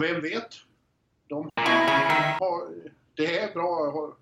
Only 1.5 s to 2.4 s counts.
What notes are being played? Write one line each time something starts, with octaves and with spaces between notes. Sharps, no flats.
A#2
B2 E4
C#3 E4
D#3 E5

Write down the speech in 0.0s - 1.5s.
vem vet? De